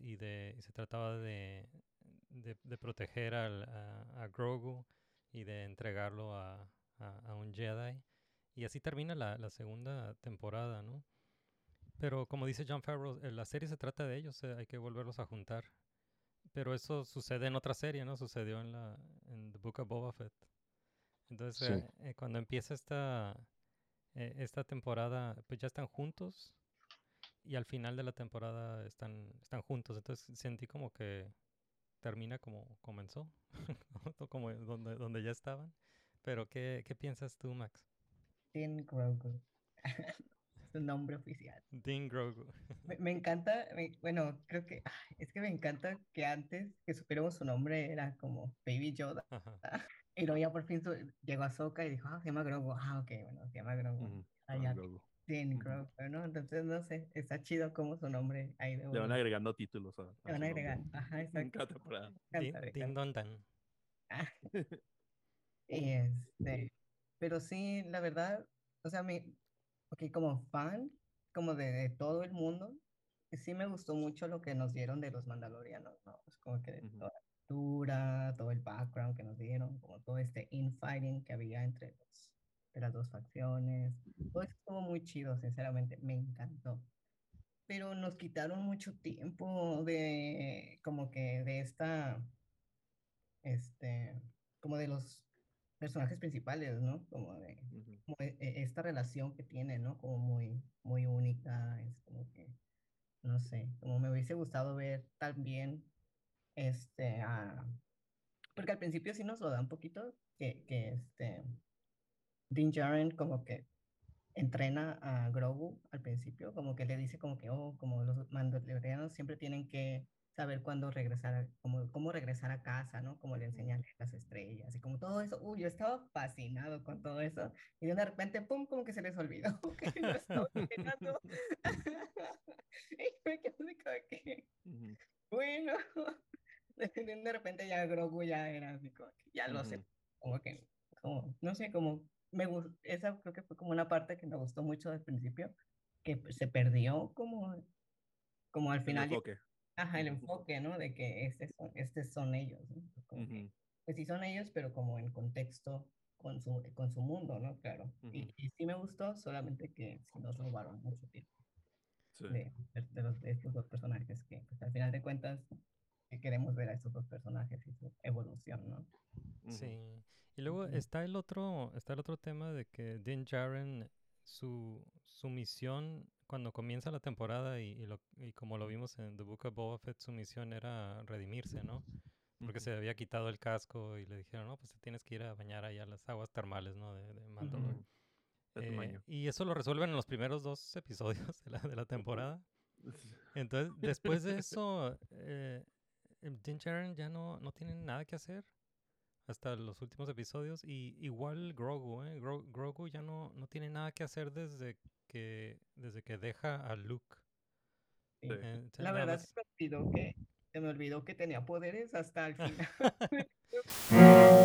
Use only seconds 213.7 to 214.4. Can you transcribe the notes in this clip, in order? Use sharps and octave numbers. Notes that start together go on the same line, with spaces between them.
A#2 F3 F#3 A#3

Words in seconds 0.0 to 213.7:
y de y se trataba de, de, de proteger al, a, a Grogu y de entregarlo a, a- a un Jedi. Y así termina la, la segunda temporada, ¿no? Pero como dice John Favreau, eh, la serie se trata de ellos, eh, hay que volverlos a juntar. Pero eso sucede en otra serie, ¿no? Sucedió en la en The Book of Boba Fett. Entonces, Sí. eh, eh, cuando empieza esta, eh, esta temporada, pues ya están juntos y al final de la temporada están, están juntos. Entonces sentí como que termina como comenzó, como donde, donde ya estaban. Pero, ¿qué, qué piensas tú, Max? Din Grogu. Es su nombre oficial. Dean Grogu. Me, me encanta, me- bueno, creo que ay, es que me encanta que antes que supiéramos su nombre era como Baby Yoda. Ajá. Y luego ya por fin su- llegó a Soka y dijo, ah, se llama Grogu. Ah, ok, bueno, se llama Grogu. Ujú. Ah, ya, Grogu. Din. Grogu, ¿no? Entonces, no sé, está chido como su nombre ahí de Le van agregando títulos a, a Le van agregando, ajá, exacto. cada temporada. Me Din, Din. Don Dan. Ah. Y este, pero sí, la verdad, o sea, me, ok, como fan, como de, de todo el mundo, sí me gustó mucho lo que nos dieron de los Mandalorianos, ¿no? Es como que Ujú. toda la cultura, todo el background que nos dieron, como todo este infighting que había entre los, de las dos facciones, todo eso estuvo muy chido, sinceramente, me encantó. Pero nos quitaron mucho tiempo de, como que de esta, este, como de los personajes principales, ¿no? Como de Ujú. como e- e- esta relación que tiene, ¿no? Como muy, muy única, es como que, no sé, como me hubiese gustado ver también, este, a, porque al principio sí nos lo da un poquito, que, que este, Din Djarin como que entrena a Grogu al principio, como que le dice como que, oh, como los mandalorianos siempre tienen que saber cuándo regresar, como, cómo regresar a casa, ¿no? Como le enseñan las estrellas y como todo eso. Uy, yo estaba fascinado con todo eso y de repente, pum, como que se les olvidó que lo estaba. Y me quedé como que, bueno, de, repente ya Grogu ya era así como que ya lo sé, Ujú. como que, como, no sé, como, me gustó, esa creo que fue como una parte que me gustó mucho del principio, que se perdió como, como al El final, enfoque. Ajá, el enfoque, ¿no? De que estos son, estos son ellos, ¿no? Como que, Ujú. pues sí son ellos, pero como en contexto con su, con su mundo, ¿no? Claro. Y, Ujú. y sí me gustó, solamente que sí nos robaron mucho tiempo Sí. de, de, de los, de estos dos personajes que pues, al final de cuentas que queremos ver a estos dos personajes y su evolución, ¿no? Sí. Y luego está el otro, está el otro tema de que Din Djarin, su, su misión cuando comienza la temporada y, y lo- y como lo vimos en The Book of Boba Fett, su misión era redimirse, ¿no? Porque se había quitado el casco y le dijeron, no, pues te tienes que ir a bañar ahí a las aguas termales, ¿no? De, de Mandalore. Eh, y eso lo resuelven en los primeros dos episodios de la, de la temporada. Entonces, después de eso, eh, Din ya no, no tiene nada que hacer hasta los últimos episodios. Y igual Grogu, ¿eh? Gro- Grogu ya no, no tiene nada que hacer desde que, desde que deja a Luke. Sí. Eh, La verdad se me olvidó que se me olvidó que tenía poderes hasta el final. Al